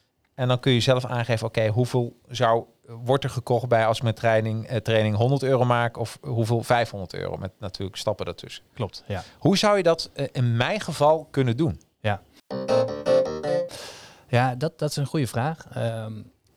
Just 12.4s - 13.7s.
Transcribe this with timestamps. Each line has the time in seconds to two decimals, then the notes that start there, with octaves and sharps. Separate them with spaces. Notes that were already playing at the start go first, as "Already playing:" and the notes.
12.51 C2
12.68 A#2 A3 C4 D#4
12.88 D2
13.06 C3 F3 A3 D4
13.26 D#2
13.44 D3 F3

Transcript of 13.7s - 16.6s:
Ja, dat, dat is een goede vraag. Ehm,